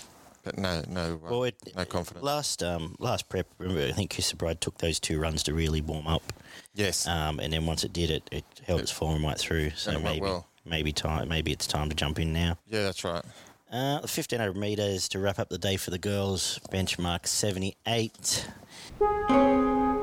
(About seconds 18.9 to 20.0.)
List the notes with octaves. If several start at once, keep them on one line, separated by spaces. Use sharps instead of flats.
G#4
C4 B4 C#5